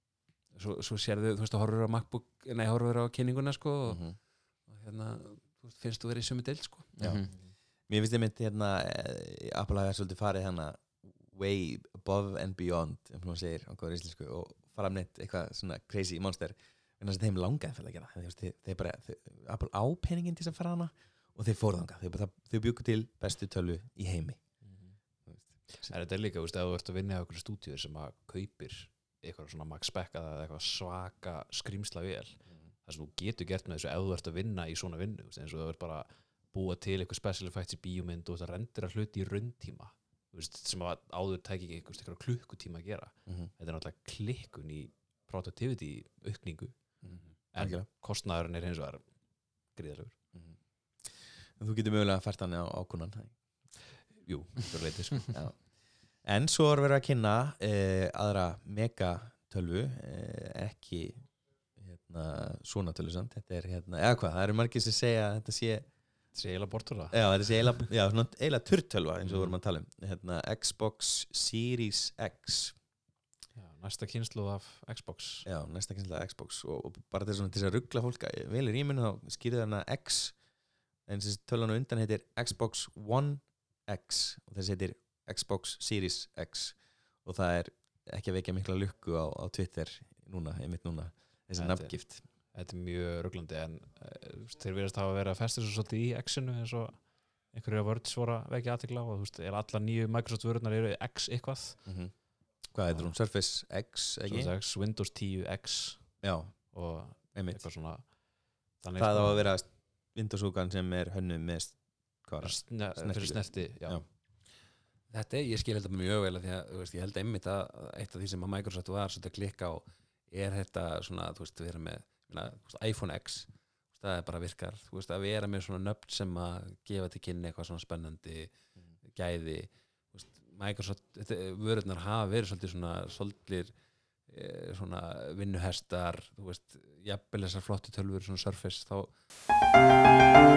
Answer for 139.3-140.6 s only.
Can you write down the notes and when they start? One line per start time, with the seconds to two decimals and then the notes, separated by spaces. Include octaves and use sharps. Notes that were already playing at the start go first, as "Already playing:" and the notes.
139.49 G#5
139.62 G5
139.74 C3 F5
139.90 G5
140.05 C3 G#5
140.20 G5
140.35 D3 F5